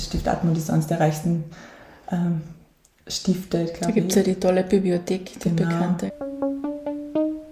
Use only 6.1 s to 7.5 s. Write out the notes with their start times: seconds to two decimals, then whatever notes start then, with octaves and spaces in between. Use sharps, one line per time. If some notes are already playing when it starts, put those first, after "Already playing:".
Already playing: D4
6.21 C#4
6.42 C#4
6.64 D4
6.86 D4
7.15 D#4